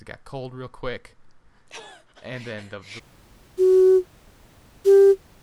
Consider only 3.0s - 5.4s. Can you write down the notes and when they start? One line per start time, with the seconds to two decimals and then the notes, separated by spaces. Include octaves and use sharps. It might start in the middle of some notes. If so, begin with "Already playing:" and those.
3.58 F#4
4.85 G4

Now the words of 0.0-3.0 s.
it got cold real quick. and then the,